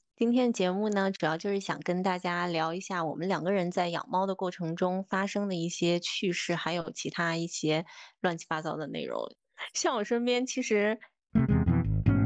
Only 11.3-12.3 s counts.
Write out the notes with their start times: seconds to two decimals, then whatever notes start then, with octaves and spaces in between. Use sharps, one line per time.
11.35 C3 G3 A3
11.48 E2 C3 G#3
11.66 F2 B2 E3
11.84 G#1
12.06 A1 G#2 B2 C#4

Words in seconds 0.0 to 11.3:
今天的节目呢，主要就是想跟大家聊一下我们两个人在养猫的过程中发生的一些趣事，还有其他一些乱七八糟的内容。像我身边其实